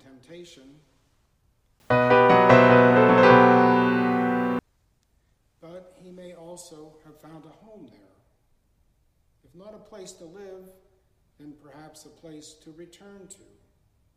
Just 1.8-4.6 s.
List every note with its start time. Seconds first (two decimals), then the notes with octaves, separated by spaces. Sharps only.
1.90 B2 B4 D#5
2.10 B3 G4 B4
2.30 F#3 D#5 F#5
2.49 B2 C5 E5
2.69 B2 B4 D#5
2.90 B3
2.96 A4 C5
3.09 F#3
3.18 C5
3.23 G4 B4
3.30 B2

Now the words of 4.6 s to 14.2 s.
but he may also have found a home there. If not a place to live, then perhaps a place to return to.